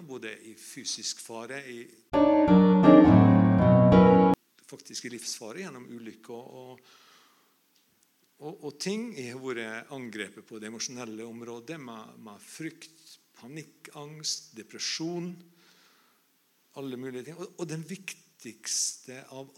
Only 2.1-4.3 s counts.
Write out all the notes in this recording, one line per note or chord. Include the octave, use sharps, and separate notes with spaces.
D4 D#4 C#5 D5
F#3 D4 A#4
C4 D4 D#4 G#4 A#4 C#5
A2 F#3 C4 F#5
B2 F#3
F#3 C#4 E4 A#4 B4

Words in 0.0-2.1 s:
både i fysisk fare, i